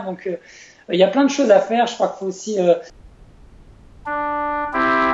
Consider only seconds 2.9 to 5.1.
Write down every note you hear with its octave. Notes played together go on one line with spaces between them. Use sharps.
D4
C4 E4 G4